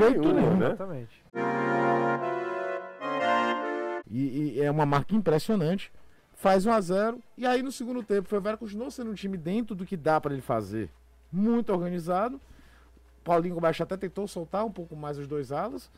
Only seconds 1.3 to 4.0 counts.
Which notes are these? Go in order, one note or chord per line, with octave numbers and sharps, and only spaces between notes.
C#3 G3 A#3 C4 F4 A#4
F#3 F4 B4 E5
D3 C4 C#4 D#5 C6
A#2 D4 F4 C5 A#5 C6
D4 F4 A4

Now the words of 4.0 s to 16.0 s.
E, e, é uma marca impressionante. Faz 1 a 0 e aí no segundo tempo o Ferroviário continuou sendo um time dentro do que dá para ele fazer. Muito organizado. Paulinho Baixo até tentou soltar um pouco mais os dois alas.